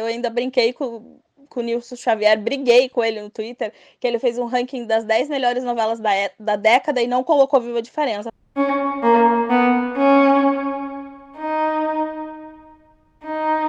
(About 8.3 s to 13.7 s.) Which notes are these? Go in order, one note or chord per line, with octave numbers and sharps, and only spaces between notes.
C#4
A#3
B3
C#4
D#4
D#4